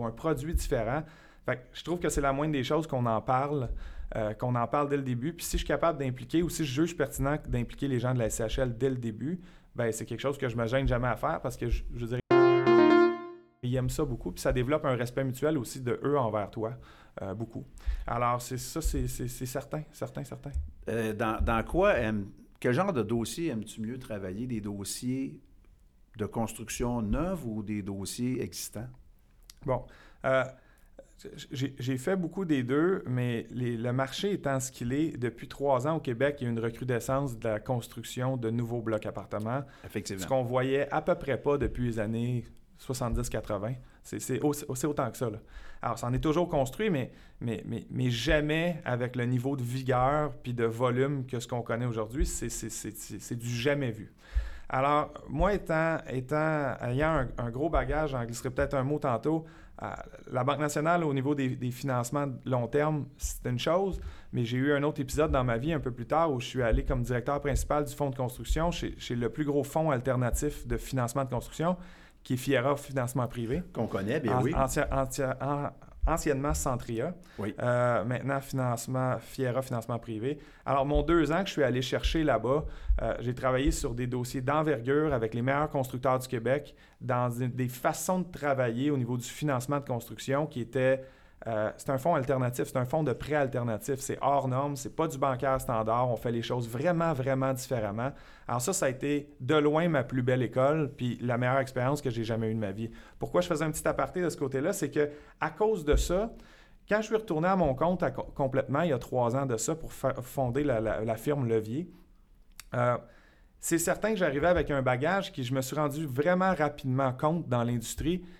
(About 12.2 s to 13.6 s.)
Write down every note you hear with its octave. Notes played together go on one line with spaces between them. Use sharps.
C3 F4
A#3 F4
D#4
F4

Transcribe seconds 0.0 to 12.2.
ou un produit différent. Fait que je trouve que c'est la moindre des choses qu'on en parle, euh, qu'on en parle dès le début. Puis si je suis capable d'impliquer ou si je juge pertinent d'impliquer les gens de la SCHL dès le début, ben c'est quelque chose que je me gêne jamais à faire parce que je, dire,